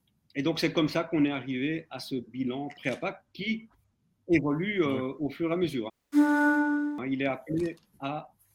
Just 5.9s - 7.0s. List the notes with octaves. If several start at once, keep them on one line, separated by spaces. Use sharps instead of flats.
D4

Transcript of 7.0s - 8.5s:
Hein. Il est appelé à